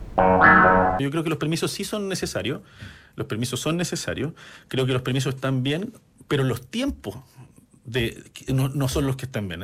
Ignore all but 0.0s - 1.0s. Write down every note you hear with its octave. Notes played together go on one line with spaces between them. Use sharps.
F#2
D#3 F#3 A3
F#2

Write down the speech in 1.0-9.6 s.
Yo creo que los permisos sí son necesarios. Los permisos son necesarios. Creo que los permisos están bien, pero los tiempos de, no, no son los que están bien.